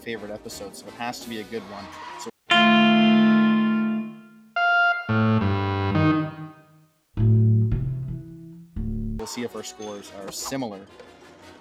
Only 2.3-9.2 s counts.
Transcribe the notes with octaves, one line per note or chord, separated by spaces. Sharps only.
D#3 A3 F4
F5
A2
G2
D#3
A2 F#3
C3 E3
E3
D1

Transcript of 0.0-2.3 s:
favorite episode so it has to be a good one so